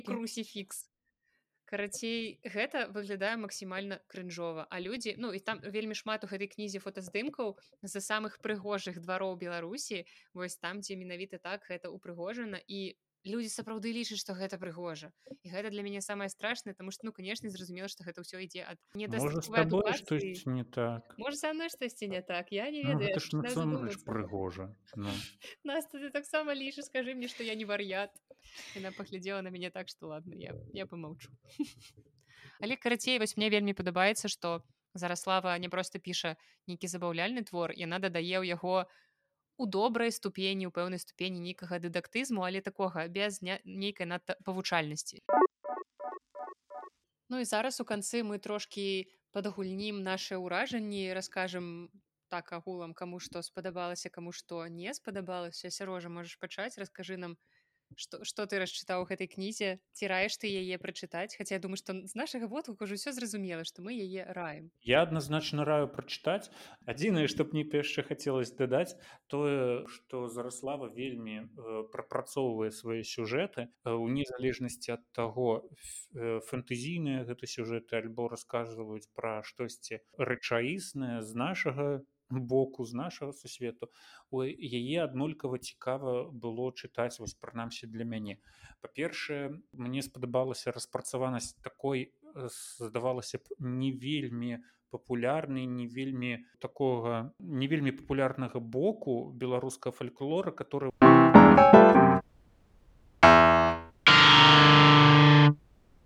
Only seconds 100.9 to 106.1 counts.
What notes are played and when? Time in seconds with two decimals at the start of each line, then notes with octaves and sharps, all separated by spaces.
101.02 C3 E3 C#6
101.34 E2 G2 G#3 D4 A#5 E6
101.57 C#5 G5 G#5 E6
101.73 G3 A3 F4 A4 B4 E5
101.95 F#2 C3 G5
103.23 E2
104.08 D3 A#4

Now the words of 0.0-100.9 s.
крусіфікс карацей гэта выглядае максімальна крынжова а людзі ну і там вельмі шмат у гэтай кнізе фотаздымкаў за самых прыгожых двароў беларусі вось там дзе менавіта так гэта упрыгожана і людзі сапраўды лічаць што гэта прыгожа і гэта для мяне самае страшнае тому что ну канешне зразумела што гэта ўсё ідзе ад штось не так? Можа са мной штосьці не так? Я не Ну, ведаю задумацца. прыгожа ну. Наста ты таксама лічы скажы мне што я не вар'ят яна паглядзела на мяне так што ладно я я помаўчу але карацей вось мне вельмі падабаецца што зараслава не проста піша нейкі забаўляльны твор яна дадае ў яго у добрай ступені у пэўнай ступені нейкага дыдактызму але такога без нейкай надта павучальнасці. Ну і зараз у канцы мы трошкі падагульнім наше ўражанні раскажам так агулам каму што спадабалася каму што не спадабалася. Сярожа можаш пачаць раскажы нам што, што ты расчытаў у гэтай кнізе ці раеш ты яе прачытаць хаця я думаю што з нашага водгуку ўжо ўсё зразумела што мы яе раем. Я адназначна раю прачытаць адзінае што б мне яшчэ хацелось дадаць тое што зараслава вельмі э, прапрацоўвае свае сюжэты э, у незалежнасці ад таго э, фэнтэзійныя гэта сюжэты альбо расказваюць пра штосьці рэчаіснае з нашага боку з нашага сусвету. У яе аднолькава цікава было чытаць вось прынамсі для мяне. Па-першае мне спадабалася распрацаванасць такой э, здавалася б не вельмі папулярны не вельмі такога не вельмі папулярнага боку беларускага фальклора который